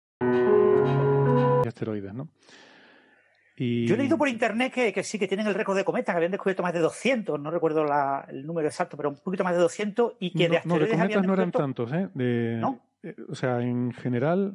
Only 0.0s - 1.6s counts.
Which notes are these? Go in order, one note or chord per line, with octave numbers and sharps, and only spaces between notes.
B2
G#3
C#3
C#3
B3